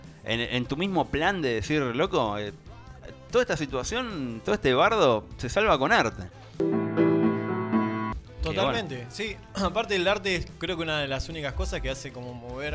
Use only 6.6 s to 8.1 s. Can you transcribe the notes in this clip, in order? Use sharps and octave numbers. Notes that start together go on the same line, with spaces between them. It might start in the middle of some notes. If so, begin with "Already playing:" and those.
Already playing: E3 G3
A2
E3 G3
A2
F#3
A2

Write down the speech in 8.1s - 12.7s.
Totalmente, sí. Aparte el arte es creo que una de las únicas cosas que hace como mover